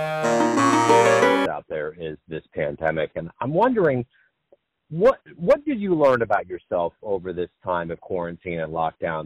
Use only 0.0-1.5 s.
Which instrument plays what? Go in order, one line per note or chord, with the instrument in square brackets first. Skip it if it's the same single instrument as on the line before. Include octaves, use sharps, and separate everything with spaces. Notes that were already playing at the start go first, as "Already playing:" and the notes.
Already playing: [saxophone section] D#3
A#2
[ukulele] D#4
[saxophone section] A#2 [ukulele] C#4
[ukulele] D#4
[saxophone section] G3 [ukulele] A#4
[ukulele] C#5
[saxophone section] C#4 [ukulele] B4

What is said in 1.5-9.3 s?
out there, is this pandemic. And I'm wondering, what what did you learn about yourself over this time of quarantine and lockdown